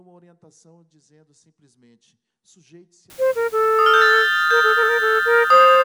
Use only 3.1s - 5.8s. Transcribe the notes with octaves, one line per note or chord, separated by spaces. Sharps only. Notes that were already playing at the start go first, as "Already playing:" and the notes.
C5
A#4
A4
D#6
F6
G6
A6
A#4 G6
A4
A#4
A4
A#4
A4
A#4
C5 D#6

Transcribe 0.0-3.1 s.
uma orientação dizendo simplesmente: sujeite-se